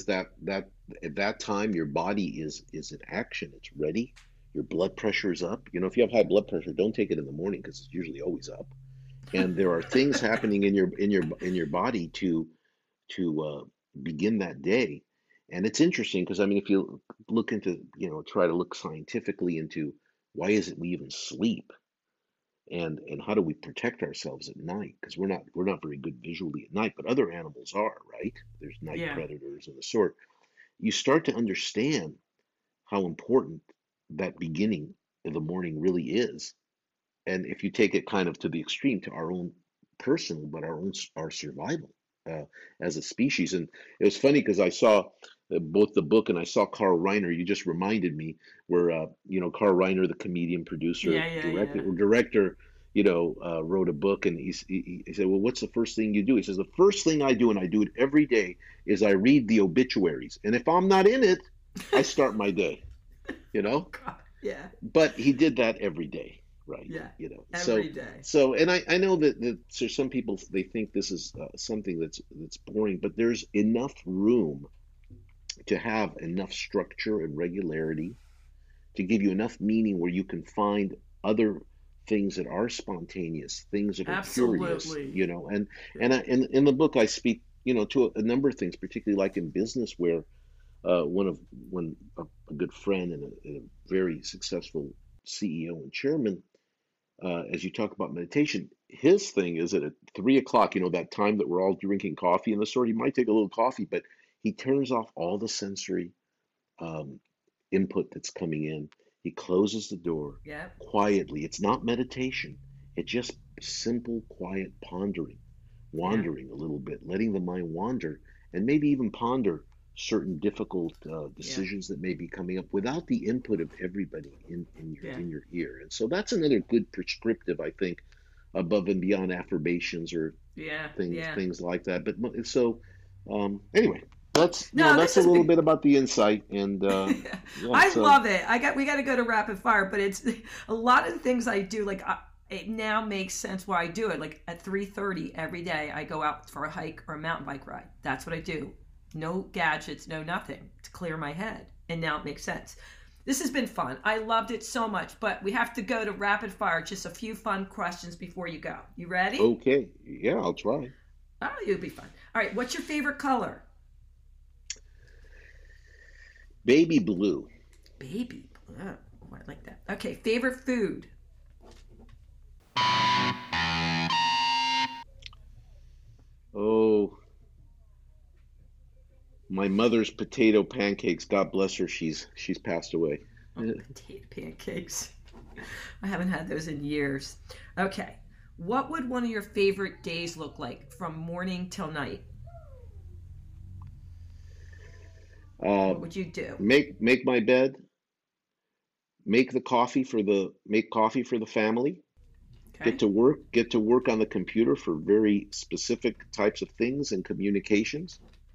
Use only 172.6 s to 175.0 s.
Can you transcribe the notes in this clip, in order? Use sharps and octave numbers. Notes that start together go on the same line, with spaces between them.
G2 B2
E2
C4 A#5